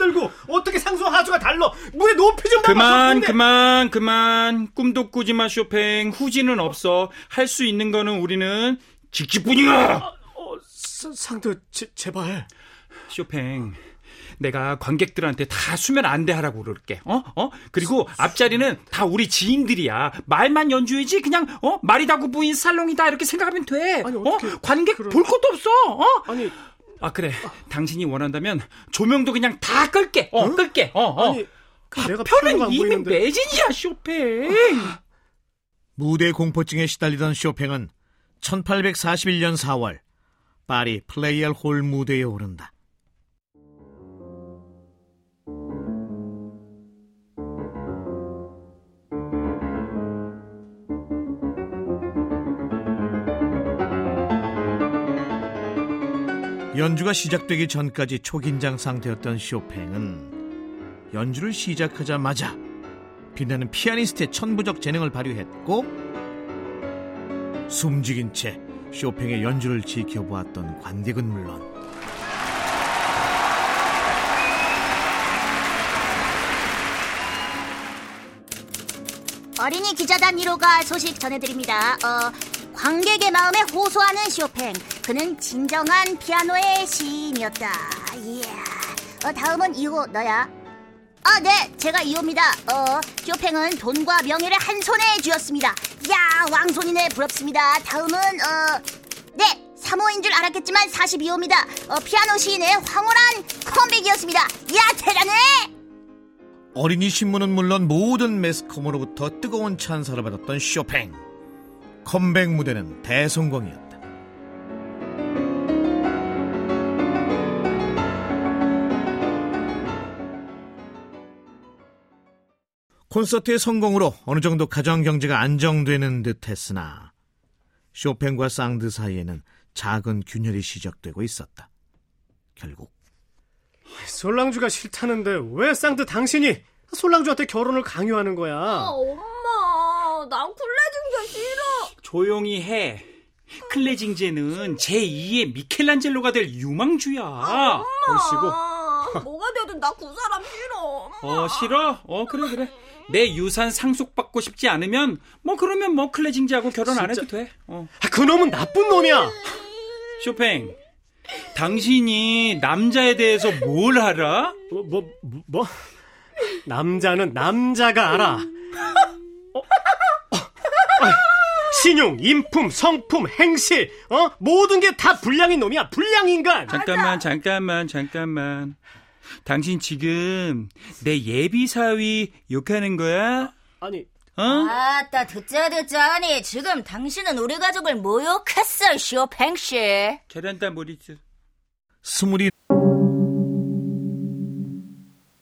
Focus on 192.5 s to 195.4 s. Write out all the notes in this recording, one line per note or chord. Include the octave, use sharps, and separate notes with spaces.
C#3 F#3 G3 C#4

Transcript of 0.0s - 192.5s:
들고. 어떻게 상수 하수가 달라? 무대 높이 좀. 그만 저 그만 그만 꿈도 꾸지 마 쇼팽 후지는 없어 할수 있는 거는 우리는 직지뿐이야 어, 사- 상도 제, 제발. 쇼팽 내가 관객들한테 다 수면 안돼 하라고 그럴게 어? 어? 그리고 앞자리는 다 우리 지인들이야 말만 연주해지 그냥 어? 말이다구 부인 살롱이다 이렇게 생각하면 돼 아니, 어? 관객 그런- 볼 것도 없어 어? 아니, 아 그래 당신이 원한다면 조명도 그냥 다 끌게 어 끌게 어, 어. 아니. 그 내가 피아노가 편은 안 이미 보이는데. 매진이야 쇼팽 무대 공포증에 시달리던 쇼팽은 1841년 4월 파리 플레이얼 홀 무대에 오른다. 연주가 시작되기 전까지 초긴장 상태였던 쇼팽은 연주를 시작하자마자 빛나는 피아니스트의 천부적 재능을 발휘했고 숨죽인 채 쇼팽의 연주를 지켜보았던 관객은 물론 어린이 기자단 1호가 소식 전해드립니다. 어, 관객의 마음에 호소하는 쇼팽. 그는 진정한 피아노의 시인이었다. 이야. 어, 다음은 2호 너야. 아, 네, 제가 2호입니다. 어, 쇼팽은 돈과 명예를 한 손에 쥐었습니다. 야, 왕손이네, 부럽습니다. 다음은, 어, 네, 3호인 줄 알았겠지만 42호입니다. 어, 피아노 시인의 황홀한 컴백이었습니다. 야, 대단해! 어린이 신문은 물론 모든 매스컴으로부터 뜨거운 찬사를 받았던 쇼팽 컴백 무대는 대성공이었다. 콘서트의 성공으로 어느 정도 가정 경제가 안정되는 듯 했으나 쇼팽과 쌍드 사이에는 작은 균열이 시작되고 있었다. 결국 솔랑주가 싫다는데 왜 쌍드 당신이 솔랑주한테 결혼을 강요하는 거야? 아, 엄마, 난 굴레 증자 싫어. 조용히 해. 클레징제는 제2의 미켈란젤로가 될 유망주야. 보시고. 아, 뭐가 되든 나그 사람 싫어. 어, 싫어? 어, 그래, 그래. 내 유산 상속받고 싶지 않으면, 뭐, 그러면 뭐, 클레징제하고 결혼 안 해도 돼. 어. 아, 그 놈은 나쁜 놈이야. 쇼팽, 당신이 남자에 대해서 뭘 알아? 뭐, 뭐, 뭐, 뭐? 남자는 남자가 알아. 신용, 인품, 성품, 행실, 어? 모든 게다 불량인 놈이야. 불량 인간. 잠깐만, 잠깐만, 잠깐만. 당신 지금 내 예비 사위 욕하는 거야? 아니, 어? 아따 듣자 듣자 하니 지금 당신은 우리 가족을 모욕했어 쇼팽씨. 잘한다, 모리스. 스물이